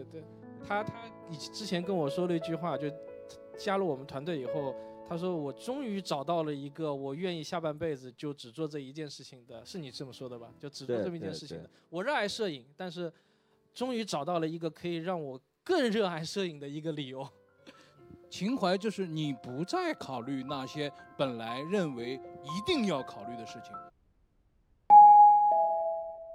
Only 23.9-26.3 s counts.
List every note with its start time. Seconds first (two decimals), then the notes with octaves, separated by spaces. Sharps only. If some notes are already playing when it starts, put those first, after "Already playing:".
24.90 G#5
25.52 E5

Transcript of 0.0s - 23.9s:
对对对，他他以之前跟我说了一句话，就。加入我们团队以后，他说我终于找到了一个我愿意下半辈子就只做这一件事情的，是你这么说的吧？就只做这么一件事情的。我热爱摄影，但是终于找到了一个可以让我更热爱摄影的一个理由。情怀就是你不再考虑那些本来认为一定要考虑的事情，